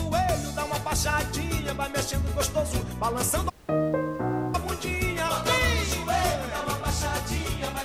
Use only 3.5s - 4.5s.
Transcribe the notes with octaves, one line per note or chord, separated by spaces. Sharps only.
D#2 D#3 D#5
C5
B1 B2